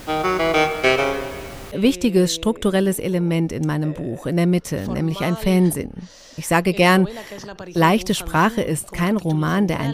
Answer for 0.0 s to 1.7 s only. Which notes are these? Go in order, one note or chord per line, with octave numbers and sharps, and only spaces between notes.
D#3
F#3
E3
D#3
C3
C#3